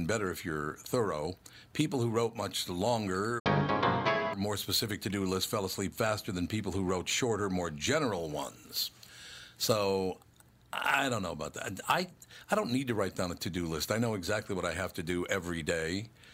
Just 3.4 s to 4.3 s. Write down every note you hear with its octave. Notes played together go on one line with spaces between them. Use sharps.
G1 C#2 C#4 D#4 G5
G#2 C#4
B1 G2 F3 F#3 A#3
A3 E4 G#4 C#5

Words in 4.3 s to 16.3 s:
more specific to do lists fell asleep faster than people who wrote shorter, more general ones. So I don't know about that. I I don't need to write down a to do list. I know exactly what I have to do every day,